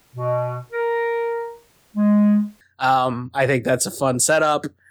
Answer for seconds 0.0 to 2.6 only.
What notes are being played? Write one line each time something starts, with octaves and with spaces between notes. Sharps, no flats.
B2
A#4
G#3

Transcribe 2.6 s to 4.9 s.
um i think that's a fun setup